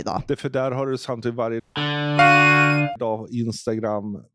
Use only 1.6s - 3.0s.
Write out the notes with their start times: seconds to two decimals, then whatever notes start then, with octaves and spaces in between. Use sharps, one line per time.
1.77 D3
2.19 F#4 F5 D#7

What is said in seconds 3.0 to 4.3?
dag Instagram